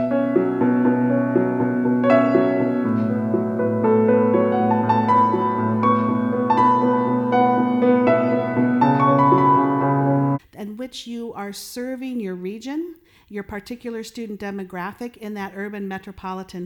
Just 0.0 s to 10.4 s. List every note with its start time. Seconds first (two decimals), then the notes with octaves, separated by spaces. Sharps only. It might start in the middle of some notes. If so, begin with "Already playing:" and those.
Already playing: B2 E5
0.11 C#4
0.36 F#3
0.61 B2
0.85 B2
1.10 C#4
1.35 F#3
1.60 B2
1.85 B2
2.04 C#5
2.10 C#4 E5
2.35 F#3
2.60 B2
2.85 A2
3.10 B3
3.34 F#3
3.58 A2 B4
3.83 A2 A4
4.08 B3 B4
4.33 F#3 C#5
4.52 F#5
4.59 A2
4.71 A5
4.83 A2
4.89 A5
5.08 B3 B5
5.33 F#3
5.58 A2
5.83 B3 C#6
6.08 B2
6.32 B3
6.50 A5
6.57 B2 B5
6.82 B3
7.07 B2
7.32 B3 F#5
7.57 B2
7.82 B3
8.07 B2 E5
8.32 B3
8.57 B2
8.81 C#3 A5
9.00 C#6
9.07 C#4
9.19 B5
9.32 F#3
9.38 B5
9.56 C#3
9.81 C#3
10.06 C#4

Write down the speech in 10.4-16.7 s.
in which you are serving your region your particular student demographic in that urban metropolitan